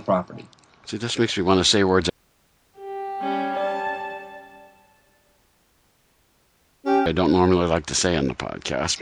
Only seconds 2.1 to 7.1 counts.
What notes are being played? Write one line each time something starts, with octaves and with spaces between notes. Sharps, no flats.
G4
G3 C#4
D5 A5
C#4 G4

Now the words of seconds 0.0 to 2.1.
property. See, this makes me want to say words